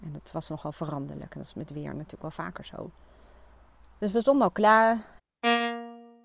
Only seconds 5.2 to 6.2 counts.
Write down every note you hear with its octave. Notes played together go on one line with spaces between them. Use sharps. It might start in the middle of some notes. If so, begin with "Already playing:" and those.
A#3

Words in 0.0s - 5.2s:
En dat was nogal veranderlijk. En dat is met weer natuurlijk wel vaker zo. Dus we stonden al klaar.